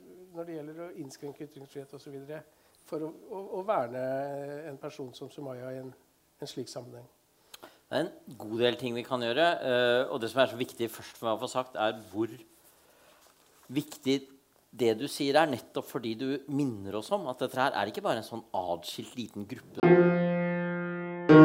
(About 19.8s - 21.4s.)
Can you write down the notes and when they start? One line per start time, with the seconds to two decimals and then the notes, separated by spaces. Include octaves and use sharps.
19.83 F3
21.29 D#3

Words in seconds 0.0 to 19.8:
når det gjelder å innskrenke ytringsfrihet osv. for å, å, å, verne en person som Sumaya i en, en slik sammenheng? Det er en god del ting vi kan gjøre. og det som er så viktig først for meg å få sagt, er hvor viktig det du sier, er nettopp fordi du minner oss om at dette her er ikke bare en sånn adskilt liten gruppe.